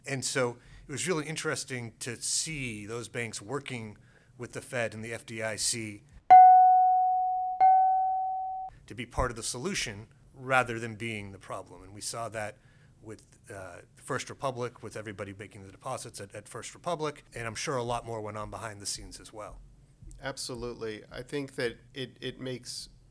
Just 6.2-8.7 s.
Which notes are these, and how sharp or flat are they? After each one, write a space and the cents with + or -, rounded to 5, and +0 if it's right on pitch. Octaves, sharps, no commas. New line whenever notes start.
F#5 +0
F#5 +35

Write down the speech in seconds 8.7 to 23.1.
to be part of the solution rather than being the problem. And we saw that with uh, First Republic, with everybody making the deposits at, at First Republic, and I'm sure a lot more went on behind the scenes as well. Absolutely. I think that it, it makes